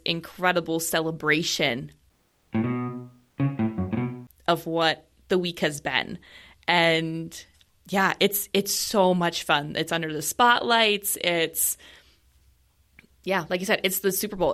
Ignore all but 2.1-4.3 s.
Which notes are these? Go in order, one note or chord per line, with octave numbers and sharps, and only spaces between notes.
A2
B2
C#3
A2
F#2
A2
B2